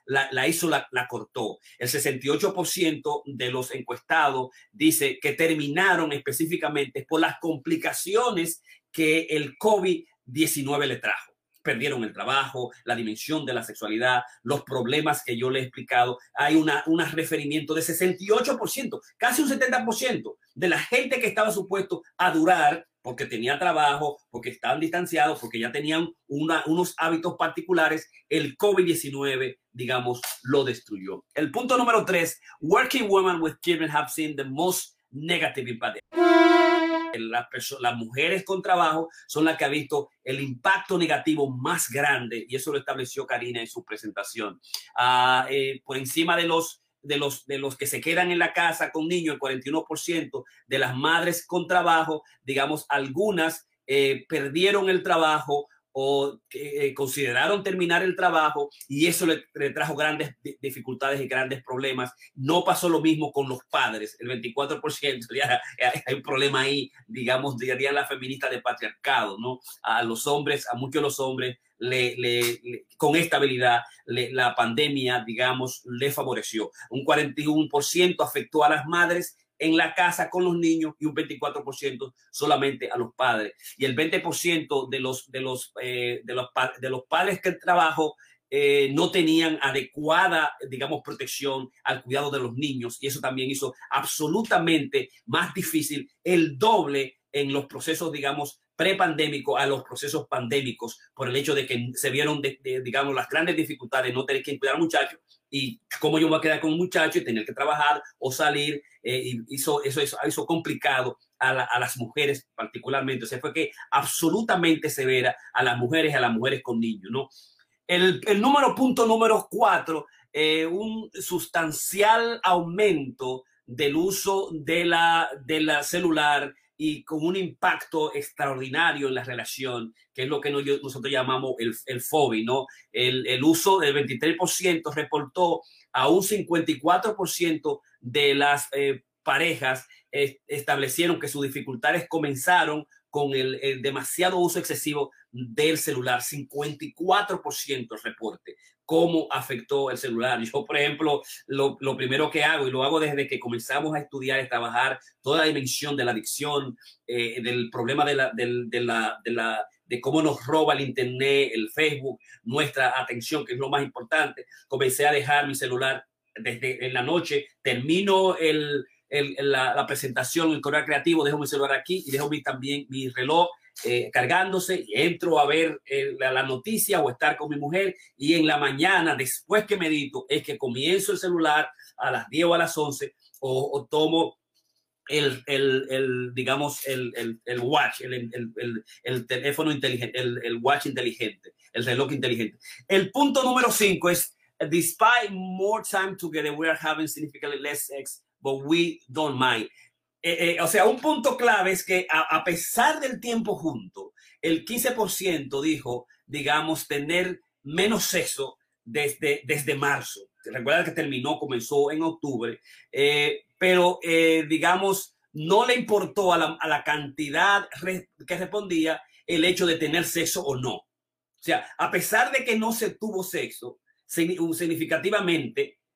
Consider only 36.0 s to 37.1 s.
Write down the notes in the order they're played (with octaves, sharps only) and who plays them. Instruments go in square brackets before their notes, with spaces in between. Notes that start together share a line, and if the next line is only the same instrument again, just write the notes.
[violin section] E4 [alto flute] F4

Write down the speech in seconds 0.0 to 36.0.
la, hizo, la, cortó. El 68% de los encuestados dice que terminaron específicamente por las complicaciones que el COVID-19 le trajo perdieron el trabajo, la dimensión de la sexualidad, los problemas que yo le he explicado. Hay una, un referimiento de 68%, casi un 70% de la gente que estaba supuesto a durar porque tenía trabajo, porque estaban distanciados, porque ya tenían unos hábitos particulares, el COVID-19, digamos, lo destruyó. El punto número tres, working women with children have seen the most negative impact.